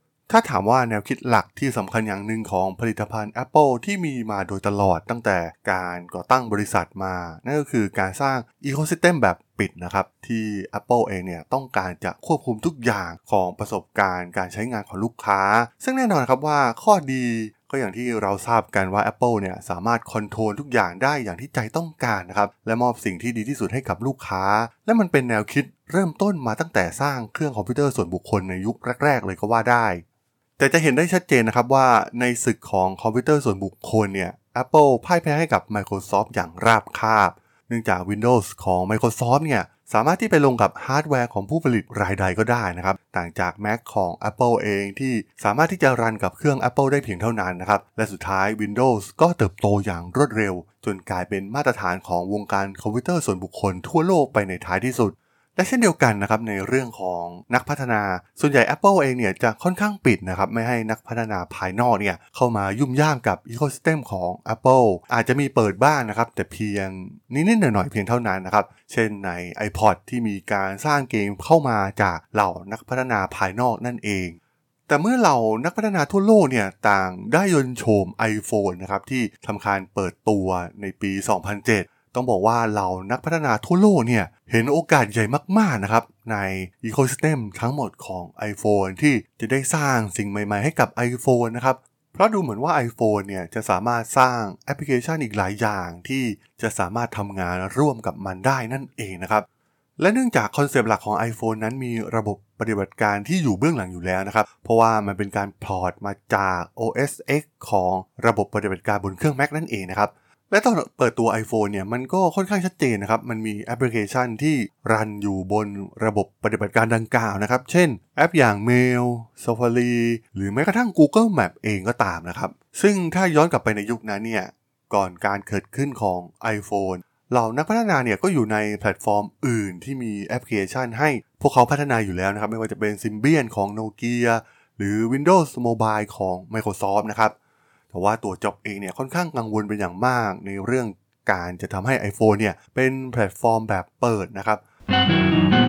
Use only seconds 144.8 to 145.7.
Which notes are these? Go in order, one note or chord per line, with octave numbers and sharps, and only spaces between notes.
G2 C4 F#5
F#2 D#3 E4 F#4
F#2 C3 E3 D#4
A#2 G3 B3 C5 F#5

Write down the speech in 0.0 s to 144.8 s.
ถ้าถามว่าแนวคิดหลักที่สำคัญอย่างหนึ่งของผลิตภัณฑ์ Apple ที่มีมาโดยตลอดตั้งแต่ การก่อตั้งบริษัทมา นั่นก็คือการสร้าง ecosystem แบบปิดนะครับ ที่ Apple เองเนี่ยต้องการจะควบคุมทุกอย่างของประสบการณ์การใช้งานของลูกค้า ซึ่งแน่นอนครับว่าข้อดี ก็อย่างที่เราทราบกันว่า Apple เนี่ยสามารถ control ทุกอย่างได้อย่างที่ใจต้องการนะครับและมอบสิ่งที่ดีที่สุดให้กับลูกค้า และมันเป็นแนวคิดเริ่มต้นมาตั้งแต่สร้างเครื่องคอมพิวเตอร์ส่วนบุคคลในยุคแรก ๆ เลยก็ว่าได้แต่จะเห็นได้ชัดเจนนะครับว่า ในศึกของคอมพิวเตอร์ส่วนบุคคลเนี่ย Apple พ่ายแพ้ให้กับ Microsoft อย่างราบคาบ เนื่องจาก Windows ของ Microsoft เนี่ย สามารถที่ไปลงกับฮาร์ดแวร์ของผู้ผลิตรายใดก็ได้นะครับ ต่างจาก Mac ของ Apple เองที่ สามารถที่จะ run กับเครื่อง Apple ได้เพียงเท่านั้นนะครับ และสุดท้าย Windows ก็เติบโตอย่างรวดเร็ว จนกลายเป็นมาตรฐานของวงการคอมพิวเตอร์ส่วนบุคคลทั่วโลกไปในท้ายที่สุดและเช่นเดียวกันนะครับในเรื่องของนักพัฒนา ส่วนใหญ่ Apple เองเนี่ยจะค่อนข้างปิดนะครับไม่ให้นักพัฒนาภายนอกเนี่ยเข้ามายุ่มย่ามกับ ecosystem ของ Apple อาจจะมีเปิดบ้างนะครับแต่เพียง นิดๆหน่อยๆเพียงเท่านั้นนะครับเช่นใน iPod ที่มีการสร้างเกมเข้ามาจากเหล่านักพัฒนาภายนอกนั่นเอง แต่เมื่อเหล่านักพัฒนาทั่วโลกเนี่ยต่างได้ยนโฉม iPhone นะครับที่ทำการเปิดตัว ในปี 2007 ต้องบอกว่าเหล่านักพัฒนาทั่วโลกเนี่ย เห็นโอกาสใหญ่ มาก ๆ นะครับ ใน อีโคสเต็มทั้งหมดของ iPhone ที่จะได้สร้างสิ่งใหม่ ๆ ให้กับ iPhone นะครับ เพราะดูเหมือนว่า iPhone เนี่ยจะสามารถสร้างแอปพลิเคชันอีกหลายอย่างที่ จะสามารถทำงานร่วมกับมันได้นั่นเองนะครับ และเนื่องจาก concept หลักของ iPhone นั้นมีระบบปฏิบัติการที่อยู่เบื้องหลังอยู่แล้วนะครับ เพราะว่ามันเป็นการ port มาจาก OS X ของ ระบบปฏิบัติการบนเครื่อง Mac นั่นเองนะครับ และตอนเปิดตัว iPhone เนี่ยมันก็ค่อนข้างชัดเจนนะครับ มันมีแอปพลิเคชันที่ run อยู่บน ระบบปฏิบัติการดังกล่าวนะครับ เช่น แอปอย่าง Mail Safari หรือแม้กระทั่ง Google Map เองก็ตามนะครับ ซึ่งถ้าย้อนกลับไปในยุคนั้นเนี่ยก่อนการเกิดขึ้นของ iPhone เหล่านักพัฒนาเนี่ยก็อยู่ในแพลตฟอร์มอื่นที่มีแอปพลิเคชันให้ พวกเขาพัฒนาอยู่แล้วนะครับ ไม่ว่าจะเป็น Symbian ของ Nokia หรือ Windows Mobile ของ Microsoft นะครับ แต่ว่าตัวจ็อบเองเนี่ยค่อนข้างกังวลเป็นอย่างมากในเรื่อง การจะทำให้ iPhone เนี่ยเป็นแพลตฟอร์มแบบเปิดนะครับ